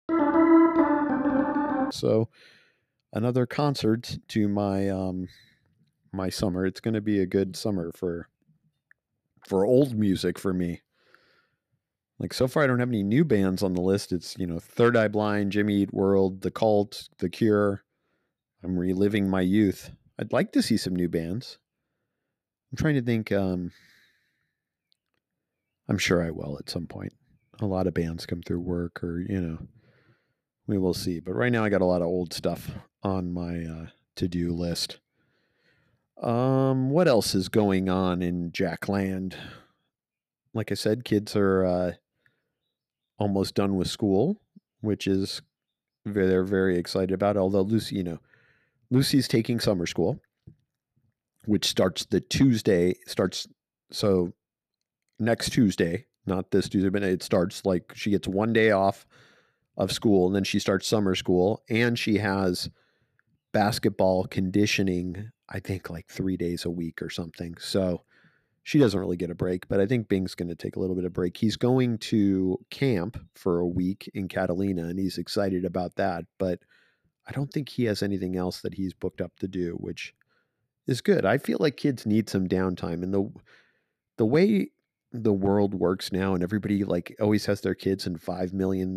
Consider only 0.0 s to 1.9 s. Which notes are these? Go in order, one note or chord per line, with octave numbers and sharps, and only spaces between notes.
E4
D4
E4
E4
D4
C4
D4
C4
D4
D4
C4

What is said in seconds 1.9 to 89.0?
So another concert to my um, my summer. It's going to be a good summer for for old music for me. Like so far, I don't have any new bands on the list. It's you know Third Eye Blind, Jimmy Eat World, The Cult, The Cure. I'm reliving my youth. I'd like to see some new bands. I'm trying to think. Um, I'm sure I will at some point. A lot of bands come through work, or you know, we will see. But right now, I got a lot of old stuff on my uh, to do list. Um, what else is going on in Jackland? Like I said, kids are uh, almost done with school, which is they're very excited about. Although Lucy, you know, Lucy's taking summer school, which starts the Tuesday starts so next Tuesday, not this Tuesday, but it starts like she gets one day off of school and then she starts summer school and she has basketball conditioning, I think like three days a week or something. So she doesn't really get a break, but I think Bing's going to take a little bit of break. He's going to camp for a week in Catalina and he's excited about that, but I don't think he has anything else that he's booked up to do, which is good. I feel like kids need some downtime and the the way the world works now and everybody like always has their kids in 5 million